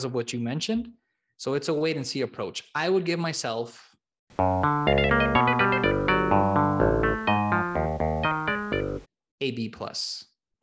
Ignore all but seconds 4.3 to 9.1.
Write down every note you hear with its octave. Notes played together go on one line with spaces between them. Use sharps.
F#2
D3
C#2 F5
F5
E5
A#3
D#5
B2 C#5
B4
G3 B4
C5
G1 D5
F#3 D5
G2
D3
A1
A3
G#2 D#5
F3
D#2
D#2
D#3 D#5
G#3 D5
G1 D5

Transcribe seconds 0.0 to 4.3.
of what you mentioned. So it's a wait and see approach. I would give myself